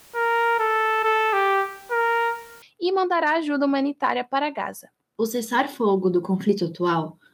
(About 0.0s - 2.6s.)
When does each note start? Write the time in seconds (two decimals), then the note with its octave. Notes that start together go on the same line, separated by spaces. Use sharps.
0.15 A#4
0.59 A4
1.04 A4
1.33 G4
1.92 A#4